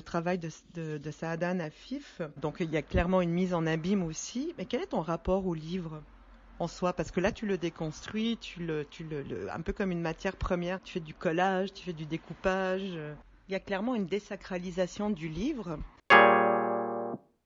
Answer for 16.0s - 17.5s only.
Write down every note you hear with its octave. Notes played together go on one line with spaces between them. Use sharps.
A#2 G3 G#4 C#5